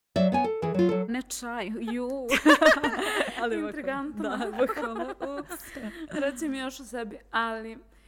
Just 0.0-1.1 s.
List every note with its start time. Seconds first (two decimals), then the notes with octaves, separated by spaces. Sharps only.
0.16 F#3 D5 E5
0.32 B3 C#5 G#5
0.44 A4
0.62 E3 G#4
0.74 F#3 F4
0.89 F#3 A4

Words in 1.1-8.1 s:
ne čaj, ju. Ali Intrigantno. Da, bukvalno. Ups. Reci mi još o sebi, ali...